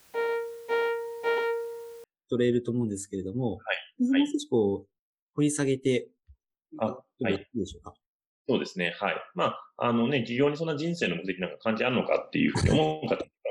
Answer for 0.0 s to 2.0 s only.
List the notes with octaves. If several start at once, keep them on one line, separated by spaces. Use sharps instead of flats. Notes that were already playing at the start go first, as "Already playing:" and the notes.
A#4
A#4
A#4